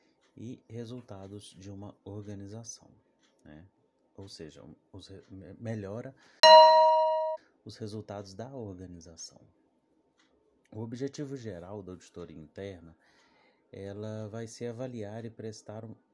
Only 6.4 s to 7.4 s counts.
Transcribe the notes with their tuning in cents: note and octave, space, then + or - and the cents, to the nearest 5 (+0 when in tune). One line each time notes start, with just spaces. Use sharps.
D#5 +20 A#5 +35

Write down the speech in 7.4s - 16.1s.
os resultados da organização. O objetivo geral da auditoria interna ela vai ser avaliar e prestar